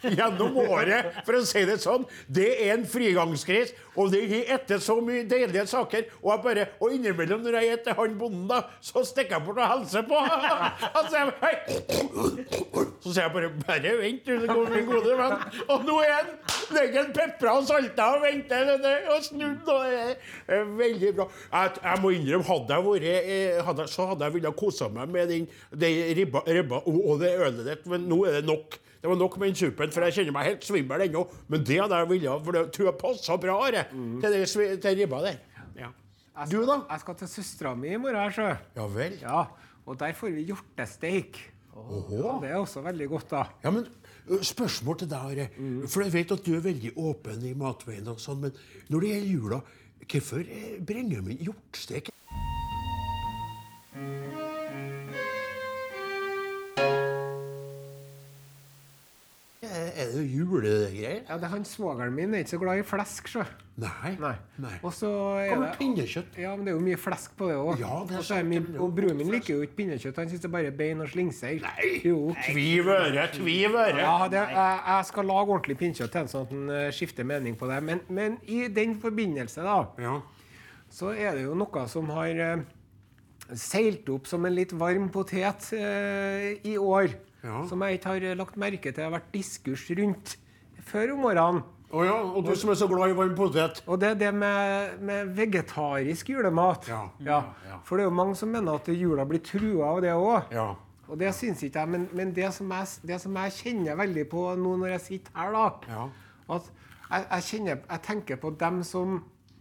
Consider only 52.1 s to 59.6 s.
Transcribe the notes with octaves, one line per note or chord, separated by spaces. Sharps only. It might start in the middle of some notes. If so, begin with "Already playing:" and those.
E1 C#2 A#5
D1 F#2
A2 E3
C#3
D#4
C#3
C5 C#5
C5
G4
C#3 C#4 G#5 A#5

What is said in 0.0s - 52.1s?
gjennom året, for å si det sånn. Det er en frigangskris, og det gir etter så mye deilige saker. Og jeg bare, og innimellom når jeg er etter han bonden, da, så stikker jeg bort og hilser på. Sier hei. Så sier jeg bare bare vent, du, min gode venn. Og nå er han ligger pepra og salta og venta og snudd. Og det veldig bra. Jeg, jeg må innrømme, hadde jeg vært eh, hadde, så hadde jeg villet kosa meg med den, den ribba, ribba og, og det ølet ditt, men nå er det nok. Det var nok med den suppen, for jeg kjenner meg helt svimmel ennå. Men det hadde jeg villet, for det tror jeg passa bra Are, til, det, til ribba der. Ja. Skal, Du, da? Jeg skal til søstera mi i morgen, sjø. Ja vel. Ja, og der får vi hjortesteik. Ja, det er også veldig godt, da. Ja, men Spørsmål til deg, Are. For jeg vet at du er veldig åpen i matveien, og sånn, men når det gjelder jula, hvorfor bringer man hjortstek?